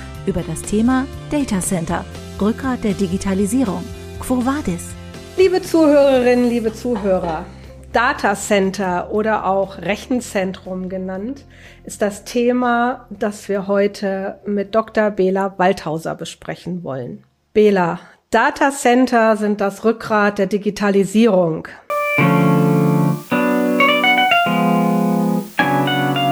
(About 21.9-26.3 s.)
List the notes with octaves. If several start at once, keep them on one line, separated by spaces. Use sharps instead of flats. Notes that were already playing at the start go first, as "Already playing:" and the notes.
Already playing: D5
D3 F3 A3 C#4
F#3 B3 D4
C#5
D5
F#5
F#5
F5
F3 G#3 B3
C#3 F#3 B3 D4 G#5
F#5
F5